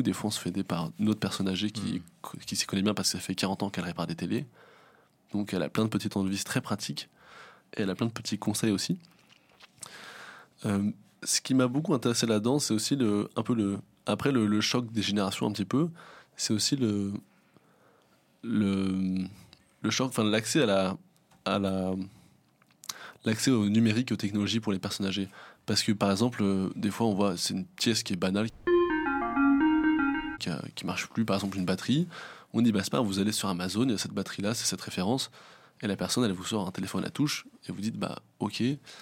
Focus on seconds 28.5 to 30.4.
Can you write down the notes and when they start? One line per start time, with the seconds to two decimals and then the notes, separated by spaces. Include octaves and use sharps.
28.67 F4
28.90 D#4
29.06 C#4
29.21 A#3
29.36 C#4
29.60 D#4
29.84 D#4
29.99 C#4
30.14 D#4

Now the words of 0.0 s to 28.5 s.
Des fois, on se fait aider par une autre personne âgée qui, qui s'y connaît bien parce que ça fait 40 ans qu'elle répare des télés. Donc, elle a plein de de vis très pratiques. Et elle a plein de petits conseils aussi. Euh, ce qui m'a beaucoup intéressé là-dedans, c'est aussi le, un peu le, après le, choc des générations un petit peu, c'est aussi le, le, le choc, enfin l'accès à la, à la, l'accès au numérique aux technologies pour les personnes âgées. Parce que par exemple, euh, des fois on voit, c'est une pièce qui est banale,